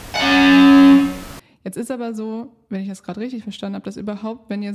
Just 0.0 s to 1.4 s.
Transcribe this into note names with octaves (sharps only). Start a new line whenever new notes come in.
C#4 F#5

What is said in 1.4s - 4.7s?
Jetzt ist aber so, wenn ich das gerade richtig verstanden habe, dass überhaupt, wenn ihr